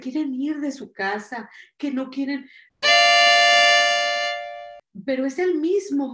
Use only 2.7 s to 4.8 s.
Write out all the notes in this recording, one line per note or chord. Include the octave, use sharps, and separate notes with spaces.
D5 F5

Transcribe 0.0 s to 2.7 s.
quieren ir de su casa, que no quieren,